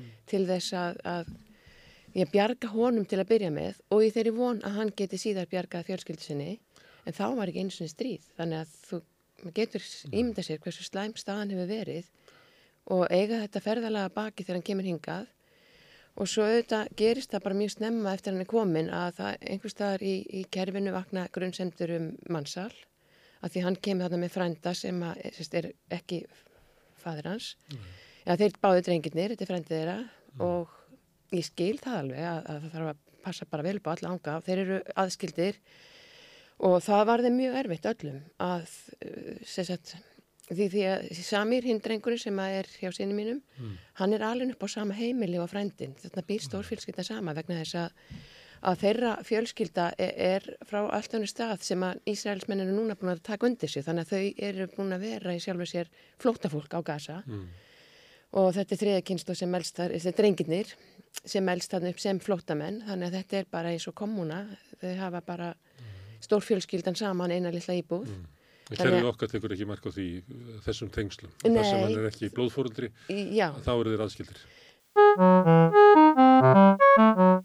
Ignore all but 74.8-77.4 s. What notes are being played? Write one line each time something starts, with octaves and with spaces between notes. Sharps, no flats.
G#4
F#3
E3
G#4
D#4
C4
C3
G3
C#5
A3
F#3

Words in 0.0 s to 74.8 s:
til þess að, að ég bjarga honum til að byrja með og í þeirri von að hann geti síðar bjargað fjölskyldu sinni en þá var ekki einu sinni stríð þannig að þú getur ímynda sér hversu slæm staðan hefur verið og eiga þetta ferðalega baki þegar hann kemur hingað. Og svo auðvitað gerist það bara mjög snemma eftir hann er komin að það einhver staðar í, í kerfinu vakna grunnsendur um mannsal að því hann kemur þarna með frænda sem að, sérst, er ekki fadir hans. Já, þeir báðu drengirnir, þetta er frændið þeirra og ég skil það alveg að, að það þarf að passa bara vel upp á alla ánga. Þeir eru aðskildir og það var þeim mjög erfitt öllum að, sem sagt, því, því að Samir, hinn drengurinn sem er hjá sinni mínum, hann er alveg upp á sama heimili og frændin. Þetta býr stórfjölskylda sama vegna þess að, að þeirra fjölskylda er, er frá allt önnu stað sem að Ísraelsmenn eru núna búin að taka undir sig. Þannig að þau eru búin að vera í sjálfu sér flóttafólk á Gaza. Og þetta er þriða kynslu sem melst þar, þetta er drengirnir sem melst þarna upp sem flóttamenn. Þannig að þetta er bara eins og kommuna þau hafa bara stórfjölskyldan saman eina lilla íbúð. Þannig kerfið okkar tekur ekki mark á því uh, þessum tengslum. Nei. Þar sem hann er ekki blóðfórundri, þá eru þeir aðskildir.